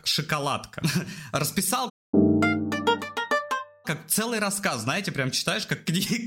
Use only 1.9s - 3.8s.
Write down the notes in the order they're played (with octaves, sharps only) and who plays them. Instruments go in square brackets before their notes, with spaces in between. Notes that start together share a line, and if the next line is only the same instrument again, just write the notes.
[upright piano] G2 D#3 A3 D#4 G4
[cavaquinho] F5
D5
A#4
D5
A#4
D5
C5